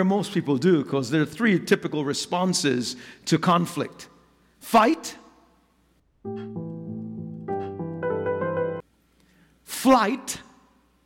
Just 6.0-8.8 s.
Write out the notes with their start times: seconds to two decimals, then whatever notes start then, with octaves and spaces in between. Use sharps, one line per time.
6.24 A2 G4
6.56 E3
6.87 A2
7.18 E3
7.48 G2 G4
7.79 E3
8.03 B4
8.10 G2 A4
8.26 B4
8.41 E3 C5
8.57 B4